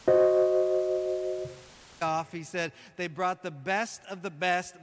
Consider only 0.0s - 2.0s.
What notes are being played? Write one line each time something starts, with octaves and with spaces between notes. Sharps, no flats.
F#4 C5 D#5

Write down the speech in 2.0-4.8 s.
off. He said they brought the best of the best